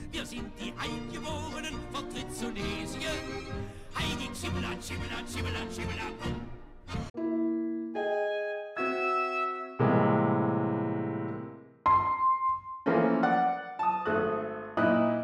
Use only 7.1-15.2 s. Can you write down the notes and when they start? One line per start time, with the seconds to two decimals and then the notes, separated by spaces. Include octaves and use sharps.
7.14 A#3 E4
7.95 G#4 D#5 G5 G#5
8.77 C4 F#4 E5 E6 G#6
9.79 A2 C3 E3 G3 G#3 A#3
11.86 C6
12.86 E3 F3 A3 A#3 C#4
13.23 D5 F#5
13.79 A5 D#6
14.05 G#1 A3 D#6 F#6
14.77 A#2 D#4 E4 D#6 F#6